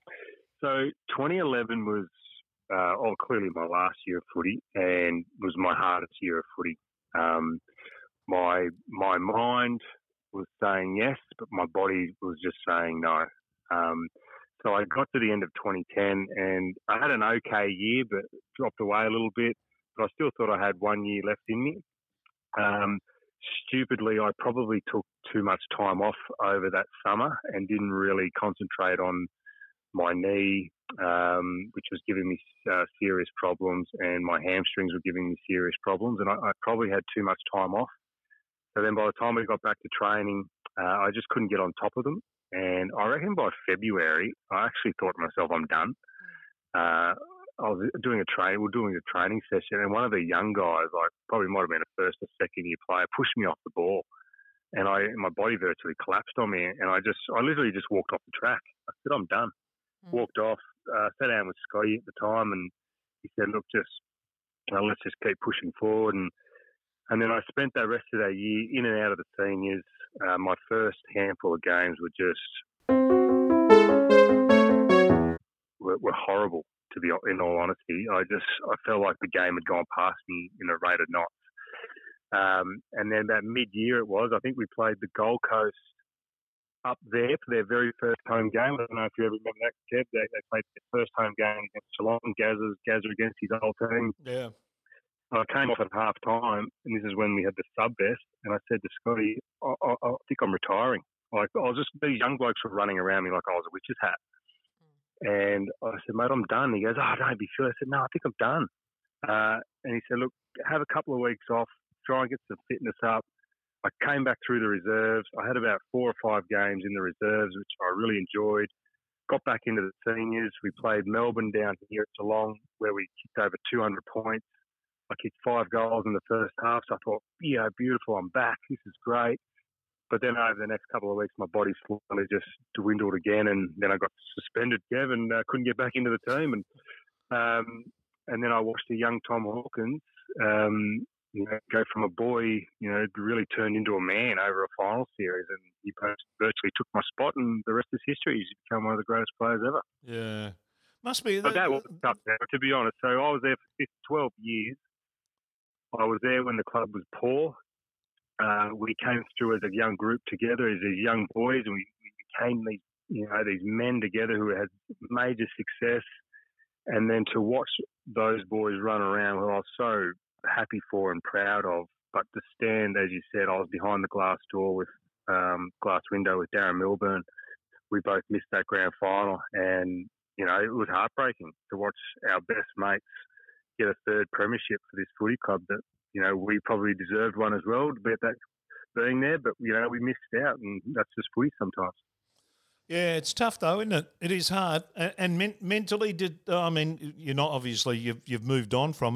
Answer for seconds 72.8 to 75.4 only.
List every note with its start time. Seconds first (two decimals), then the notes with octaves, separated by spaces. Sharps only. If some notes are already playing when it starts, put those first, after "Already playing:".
72.89 C4
73.10 F#4
73.29 C4
73.50 E4
73.69 G#3 A4
73.89 C#4
74.09 G#3 C5
74.29 C4
74.49 A3 C#5
74.69 C4
74.89 F#3 C#5
75.09 E2